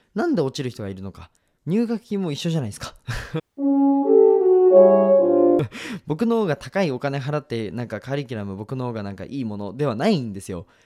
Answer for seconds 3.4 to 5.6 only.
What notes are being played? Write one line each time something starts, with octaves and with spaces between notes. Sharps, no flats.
C#4
G4 A4
F#4
G3 E4 G#4 C#5
B2 D4 F4 G4 C5 C#5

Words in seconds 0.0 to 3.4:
なんで落ちる人がいるのか入学金も一緒じゃないですか。